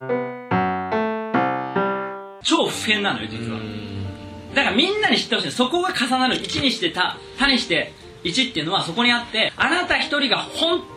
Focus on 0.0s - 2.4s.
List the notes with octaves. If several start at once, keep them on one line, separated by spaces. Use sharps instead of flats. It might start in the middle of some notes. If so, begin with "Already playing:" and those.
Already playing: C3
B3
F#2
A3
C2
G3